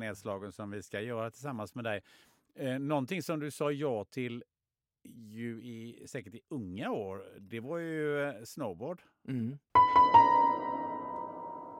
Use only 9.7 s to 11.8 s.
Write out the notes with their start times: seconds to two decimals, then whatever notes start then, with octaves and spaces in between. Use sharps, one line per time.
9.75 B5
9.96 B5
10.14 A#5